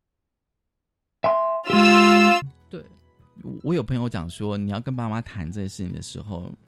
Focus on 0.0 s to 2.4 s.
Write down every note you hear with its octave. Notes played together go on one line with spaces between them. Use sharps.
E5 G#5 C6
G#3 F4 G4 E6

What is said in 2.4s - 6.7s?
对。我有朋友讲说，你要跟爸妈谈这些事情的时候，